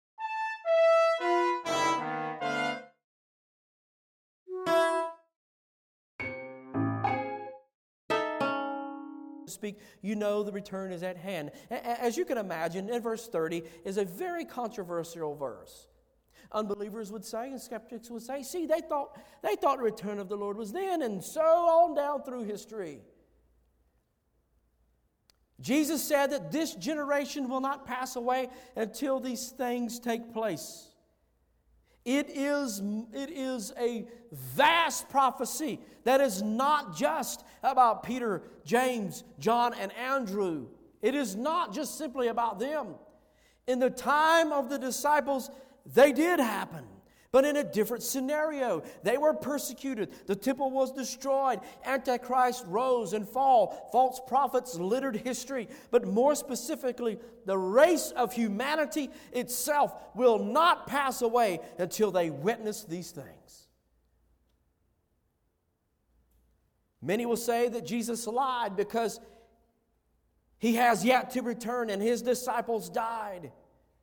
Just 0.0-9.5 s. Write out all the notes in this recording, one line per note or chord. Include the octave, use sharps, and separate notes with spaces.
A5
E5
F4 B4
F#1 G2 D#3 G3 E4
D#3 A#3 B3
D3 A3 B3 B4 C5 F5
F#4
E4
C3 C#7
A1
F4 G#4 C5 G#5 C#7
D#4 A4 E5
C#4